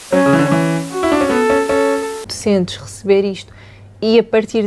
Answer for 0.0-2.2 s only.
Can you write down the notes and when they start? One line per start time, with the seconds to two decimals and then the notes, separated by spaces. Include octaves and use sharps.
0.12 F#3 C#4
0.26 C#3
0.33 E3
0.39 D3
0.51 E3
0.91 F#4
1.03 E4
1.12 D4
1.21 C#4
1.30 B3 A4
1.50 C#4
1.69 C#4 A4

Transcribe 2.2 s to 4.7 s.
te sentes, receber isto. E a partir